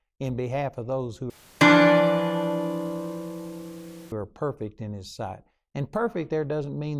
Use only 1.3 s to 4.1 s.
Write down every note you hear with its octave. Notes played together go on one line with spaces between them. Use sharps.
E3 F3 D4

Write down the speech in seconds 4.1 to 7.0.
are perfect in his sight. And perfect there doesn't mean